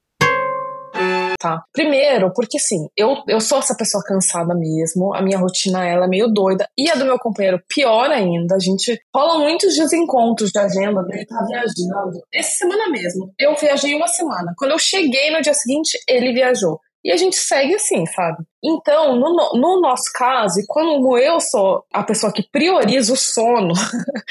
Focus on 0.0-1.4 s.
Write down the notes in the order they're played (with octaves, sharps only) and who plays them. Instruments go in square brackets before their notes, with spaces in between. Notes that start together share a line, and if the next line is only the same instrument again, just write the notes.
[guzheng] C5 C#5
[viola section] F#3 A5